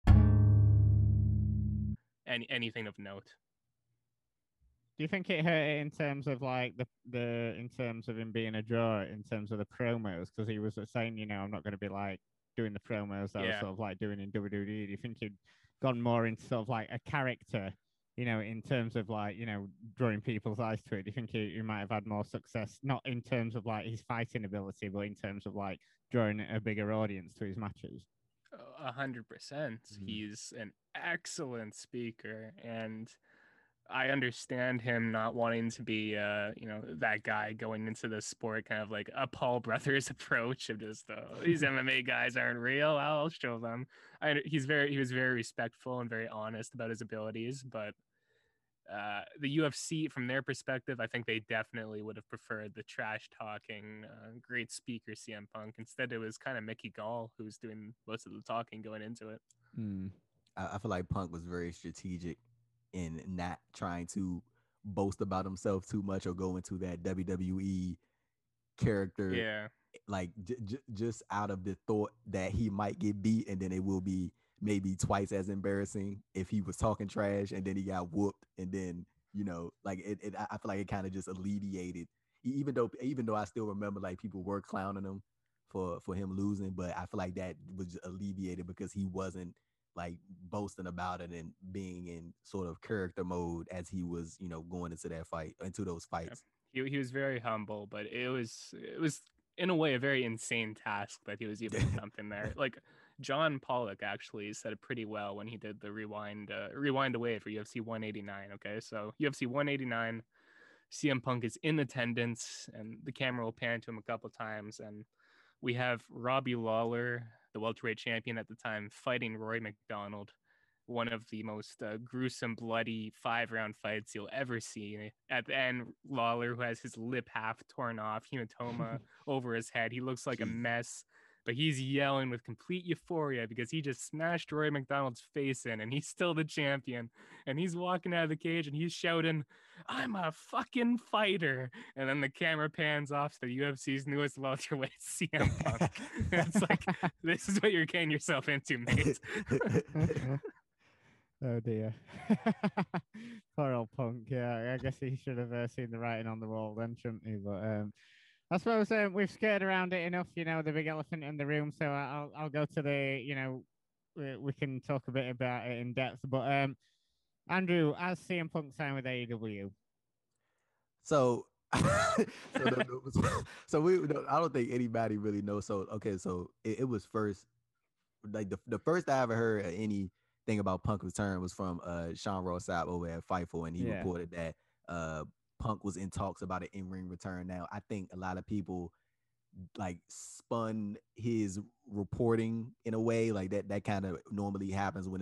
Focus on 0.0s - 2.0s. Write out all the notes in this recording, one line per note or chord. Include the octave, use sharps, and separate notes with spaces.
D2 G#2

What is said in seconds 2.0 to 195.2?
any anything of note. Do you think it hurt in terms of like the the in terms of him being a draw in terms of the promos because he was saying you know I'm not going to be like doing the promos that I was sort of like doing in WWE. Do you think he'd gone more into sort of like a character, you know, in terms of like you know drawing people's eyes to it? Do you think he, he might have had more success not in terms of like his fighting ability, but in terms of like drawing a bigger audience to his matches? A hundred percent. Mhm. He's an excellent speaker, and I understand him not wanting to be, uh, you know, that guy going into the sport, kind of like a Paul Brothers approach of just uh, these MMA guys aren't real. I'll show them. I, he's very, he was very respectful and very honest about his abilities, but uh, the UFC, from their perspective, I think they definitely would have preferred the trash talking, uh, great speaker CM Punk. Instead, it was kind of Mickey Gall who was doing most of the talking going into it. Hmm. I, I feel like Punk was very strategic in not trying to boast about himself too much or go into that WWE character Yeah. like j- j- just out of the thought that he might get beat and then it will be maybe twice as embarrassing if he was talking trash and then he got whooped and then you know like it, it I feel like it kind of just alleviated even though even though I still remember like people were clowning him for for him losing but I feel like that was alleviated because he wasn't like boasting about it and being in sort of character mode as he was you know going into that fight into those fights He, he was very humble, but it was it was in a way a very insane task that he was even something there. Like John Pollock actually said it pretty well when he did the rewind uh, Rewind-A-Wai for UFC 189. Okay, so UFC 189, CM Punk is in attendance, and the camera will pan to him a couple times, and we have Robbie Lawler, the welterweight champion at the time, fighting Rory MacDonald. one of the most uh, gruesome, bloody five round fights you'll ever see. At the end, Lawler, who has his lip half torn off, hematoma over his head, he looks like a mess but he's yelling with complete euphoria because he just smashed Rory MacDonald's face in and he's still the champion. And he's walking out of the cage and he's shouting, I'm a fucking fighter. And then the camera pans off to the UFC's newest welterweight, CM Punk. it's like, this is what you're getting yourself into, mate. Oh dear. Poor old punk. Yeah, I guess he should have uh, seen the writing on the wall then, shouldn't he? But um, I suppose um, we've skirted around it enough, you know, the big elephant in the room. So I'll I'll go to the, you know, we, we can talk a bit about it in depth. But um, Andrew, as CM Punk signed with AEW. So, so, so, we I don't think anybody really knows. So okay, so it, it, was first like the, the first I ever heard anything about Punk return was from uh Sean Ross over at Fightful, and he yeah. reported that uh Punk was in talks about an in-ring return. Now, I think a lot of people like spun his reporting in a way like that that kind of normally happens when